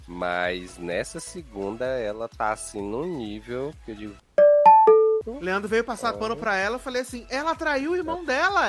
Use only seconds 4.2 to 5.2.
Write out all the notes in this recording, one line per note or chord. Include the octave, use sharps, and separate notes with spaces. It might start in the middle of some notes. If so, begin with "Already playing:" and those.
D5
A5
A4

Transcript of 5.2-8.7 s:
"Hum, Leandro veio passar pano pra ela. Eu falei assim: ela traiu o irmão dela.